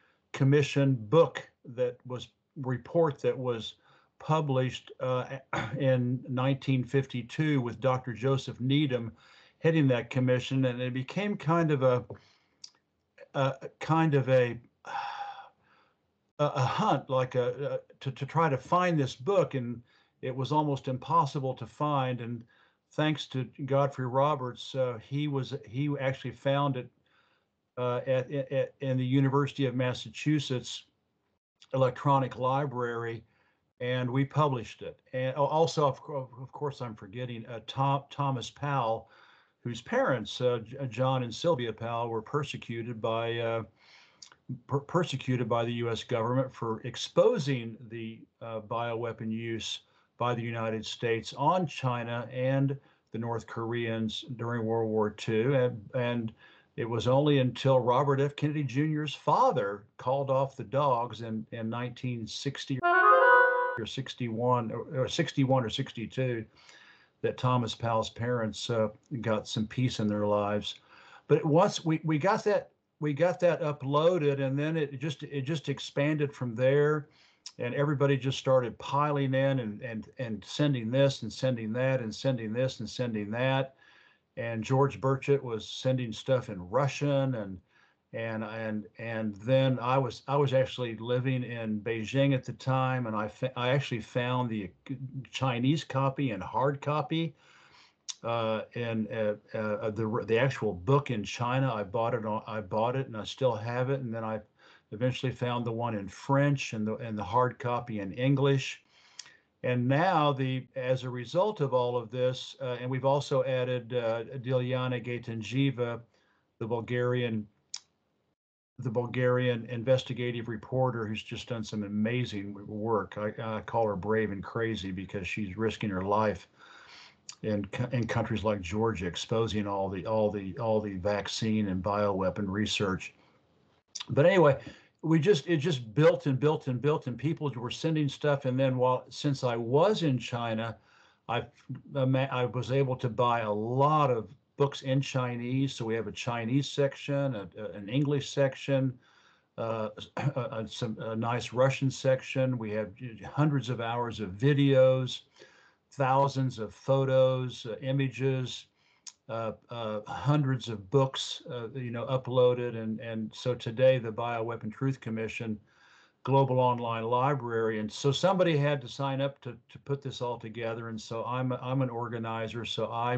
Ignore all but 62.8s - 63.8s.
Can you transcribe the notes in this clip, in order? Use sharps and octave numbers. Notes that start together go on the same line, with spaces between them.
F4
F#4
G#4
C5
B4